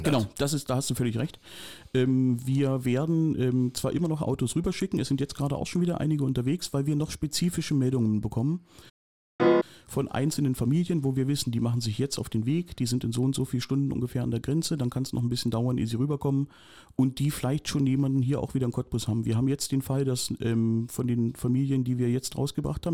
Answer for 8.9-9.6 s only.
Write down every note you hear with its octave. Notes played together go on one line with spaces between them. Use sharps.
F3 G#3 B3 F#4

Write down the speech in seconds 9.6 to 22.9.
von einzelnen Familien, wo wir wissen, die machen sich jetzt auf den Weg, die sind in so und so vielen Stunden ungefähr an der Grenze, dann kann es noch ein bisschen dauern, ehe sie rüberkommen und die vielleicht schon jemanden hier auch wieder in Cottbus haben. Wir haben jetzt den Fall, dass ähm, von den Familien, die wir jetzt rausgebracht haben,